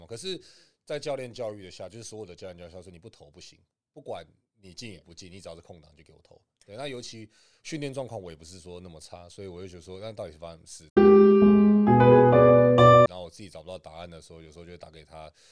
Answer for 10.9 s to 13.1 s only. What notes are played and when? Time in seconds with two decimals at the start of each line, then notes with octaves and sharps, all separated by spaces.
10.96 G#3 G4
11.42 G#3
11.87 B2 G#4
12.00 B4
12.12 G#4
12.32 B3 D5
12.78 B2 D5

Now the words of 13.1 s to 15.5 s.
然后我自己找不到答案的时候，有时候就打给他